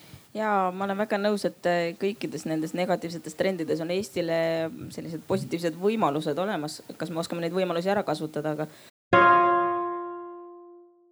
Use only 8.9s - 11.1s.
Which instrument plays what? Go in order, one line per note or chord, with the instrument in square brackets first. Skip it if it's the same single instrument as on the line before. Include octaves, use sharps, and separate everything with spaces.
[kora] F4 C#5 D#5 F5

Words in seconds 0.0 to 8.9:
ja ma olen väga nõus, et kõikides nendes negatiivsetes trendides on Eestile sellised positiivsed võimalused olemas. kas me oskame neid võimalusi ära kasutada, aga,